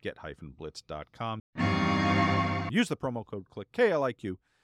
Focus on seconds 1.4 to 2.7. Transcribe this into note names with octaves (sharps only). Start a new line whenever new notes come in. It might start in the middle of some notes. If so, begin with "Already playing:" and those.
E2 G2 C4 D#4 F5 C#6